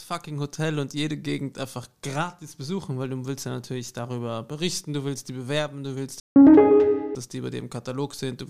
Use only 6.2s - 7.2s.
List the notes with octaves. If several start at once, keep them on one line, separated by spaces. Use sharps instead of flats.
C#4
D#4
G#4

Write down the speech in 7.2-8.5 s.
dass die bei dir im Katalog sind, du